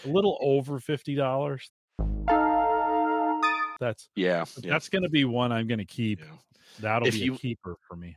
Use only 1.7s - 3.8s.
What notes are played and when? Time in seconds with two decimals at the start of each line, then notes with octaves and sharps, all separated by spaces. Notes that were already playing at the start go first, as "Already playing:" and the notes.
1.99 G#1
2.28 D#4 A4 F5 A#5
3.43 D#6 A6 D7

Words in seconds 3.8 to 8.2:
That's yeah. That's going to be one I'm going to keep. Yeah. That'll if be you, a keeper for me.